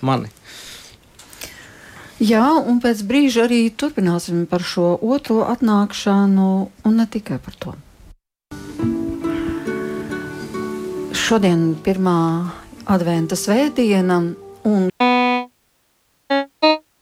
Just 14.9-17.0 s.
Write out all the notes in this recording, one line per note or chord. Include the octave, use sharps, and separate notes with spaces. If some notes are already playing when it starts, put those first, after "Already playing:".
B3
C#4
D#4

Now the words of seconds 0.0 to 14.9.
mani. Jā, un pēc brīža arī turpināsim par šo otro atnākšanu, un ne tikai par to. Šodien ir pirmā adventa svētdiena, un